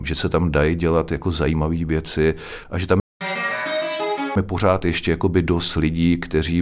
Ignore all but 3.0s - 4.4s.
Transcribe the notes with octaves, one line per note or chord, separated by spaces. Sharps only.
F#3
A#3
B2
D#4
E4
G#4
C#4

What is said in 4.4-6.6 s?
je pořád ještě jako by dost lidí, kteří